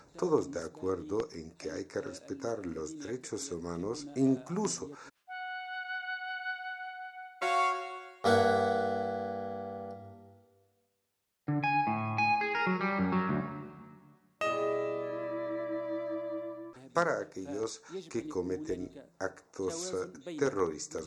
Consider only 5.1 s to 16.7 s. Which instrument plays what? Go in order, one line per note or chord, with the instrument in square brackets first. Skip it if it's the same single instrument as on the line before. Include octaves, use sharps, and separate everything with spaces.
[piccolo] F#5
[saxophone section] F#4 C#5 F5
[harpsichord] G2 A#3 E4 F#5
[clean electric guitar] D3
G#5
A2
G#5
G#4
A#4
F#3
G3
F#2
F#3
D2
[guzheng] B2 G3 G#4 [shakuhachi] E4 [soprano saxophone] D5 [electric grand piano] D#5 E7